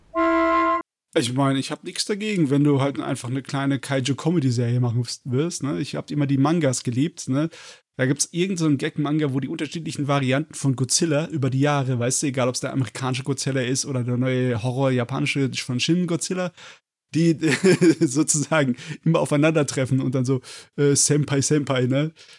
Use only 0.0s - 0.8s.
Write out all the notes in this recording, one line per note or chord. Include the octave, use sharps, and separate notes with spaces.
E4 E5 C6 F6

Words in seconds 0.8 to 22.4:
Ich meine, ich habe nichts dagegen, wenn du halt einfach eine kleine Kaiju-Comedy-Serie machen wirst. Ne? Ich habe immer die Mangas geliebt. Ne? Da gibt's irgendeinen so Gag-Manga, wo die unterschiedlichen Varianten von Godzilla über die Jahre, weißt du, egal ob es der amerikanische Godzilla ist oder der neue Horror-japanische von Shin Godzilla, die sozusagen immer aufeinandertreffen und dann so äh, Senpai Senpai, ne?